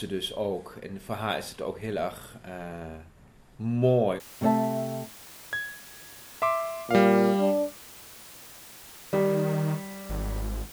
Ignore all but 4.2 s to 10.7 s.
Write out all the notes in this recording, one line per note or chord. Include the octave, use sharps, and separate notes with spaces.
C3 A3 C#5 E5 A5
G#6
E5 C6 D6
A#2 G3 F5
D4
D#3 G3
G#1